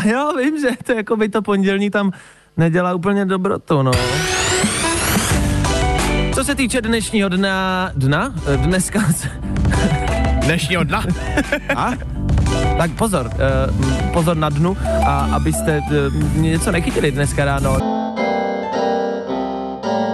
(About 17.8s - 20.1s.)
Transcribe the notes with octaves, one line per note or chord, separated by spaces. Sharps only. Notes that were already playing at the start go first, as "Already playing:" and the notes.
Already playing: F2 E3 A3 C4
F2 E3 G3 A#3 C5 C6
A5
F2 E3 G3 A#3 A#4 A#5
C2 C3 F3
A2 G3 A#3 A#4 A#5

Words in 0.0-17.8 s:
A já vím, že to jako by to pondělní tam nedělá úplně dobrotu, no. Co se týče dnešního dna, dna? E, Dneska, Dnešního dna. a? Tak pozor, uh, pozor na dnu, a abyste uh, něco nechytili dneska ráno.